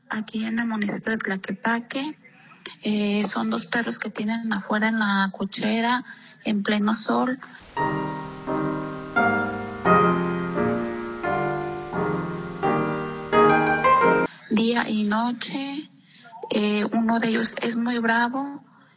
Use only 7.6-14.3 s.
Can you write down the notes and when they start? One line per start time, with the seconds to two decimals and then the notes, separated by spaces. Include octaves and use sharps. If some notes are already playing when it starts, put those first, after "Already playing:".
7.77 C3 D#3 G3 A#5
8.47 D#3 G3 C4 D#4
9.16 G#2 G3 A#3 F5
9.85 F2 C3 F3 G#3 C4 D#5
10.55 A#2 G#3 D4
11.23 D3 G3 D4 F4
11.93 F2 C3 D#3 G#3
12.63 D#3 G3 A#3 D4 G4
13.33 D#3 A#3 D#4 G#4
13.49 G5
13.67 G5
13.84 C5
14.01 F3 G#3 C4 D#4 A#4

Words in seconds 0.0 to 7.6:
aquí en el municipio de Tlaquepaque. Eh, son dos perros que tienen afuera en la cochera, en pleno sol